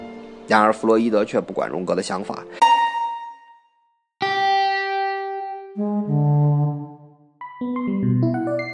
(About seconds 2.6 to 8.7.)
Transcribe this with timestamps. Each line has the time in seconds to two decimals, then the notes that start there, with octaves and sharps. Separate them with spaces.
2.62 A#5
4.22 G4
5.76 G#3
6.06 D3
7.41 B5
7.61 B3
7.76 C6
7.87 G3
8.03 B2
8.23 E4
8.34 F#5
8.47 D5
8.59 C7